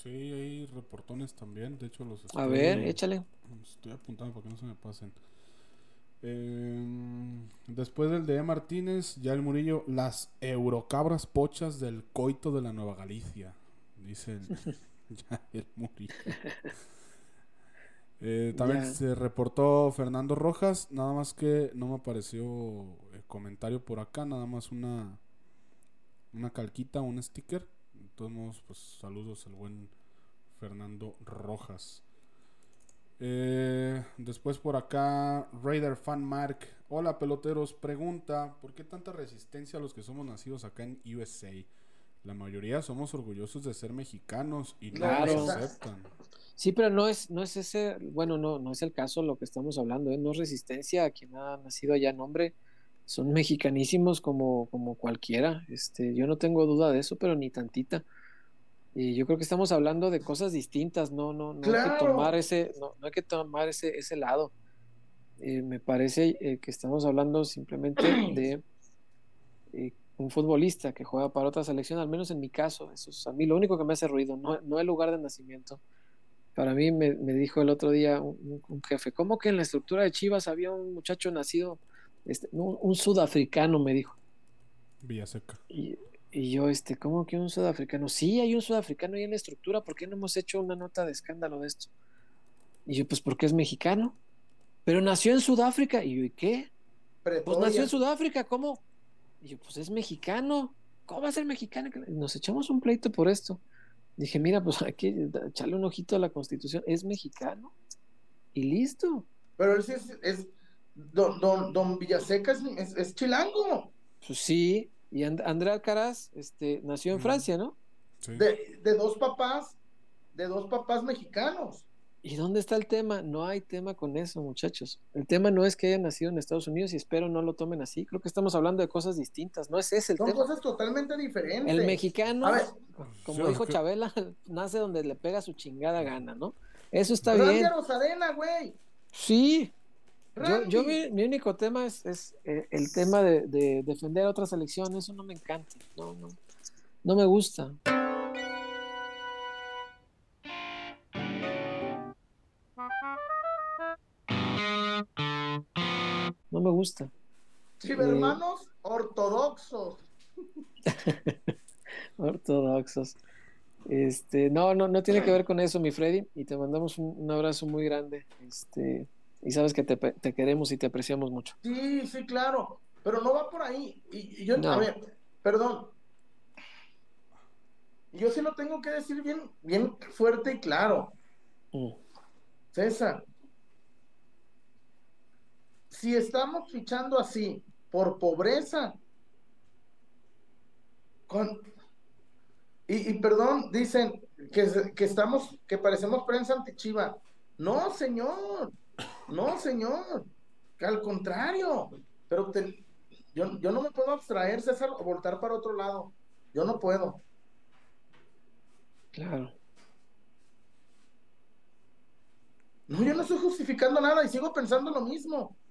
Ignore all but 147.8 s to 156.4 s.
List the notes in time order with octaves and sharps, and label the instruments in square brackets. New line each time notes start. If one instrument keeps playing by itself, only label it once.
[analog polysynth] B3 A4 C#5 [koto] C4 D4
[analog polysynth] B4 F#5 F#6
[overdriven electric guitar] D4 F4
[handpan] A#2 D3 F#5 [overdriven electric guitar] E3 C#4 [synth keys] G3
[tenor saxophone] F#3 [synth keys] D#5 A5
[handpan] B3 G4
[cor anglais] B3
G5
C#4
D5
D#5
E5
D#5
E4
[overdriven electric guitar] G2 B2
G#3
D3
F3 B3